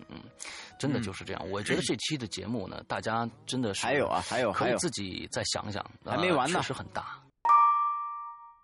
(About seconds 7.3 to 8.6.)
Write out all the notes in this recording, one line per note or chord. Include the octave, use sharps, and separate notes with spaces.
A#5 D6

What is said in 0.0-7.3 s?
嗯，真的就是这样。我觉得这期的节目呢，大家真的是还有啊，还有还有，自己再想想，还没完呢，确实很大。